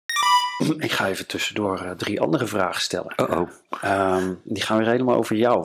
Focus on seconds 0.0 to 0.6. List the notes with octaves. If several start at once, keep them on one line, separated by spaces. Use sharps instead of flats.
A#6
D6
B5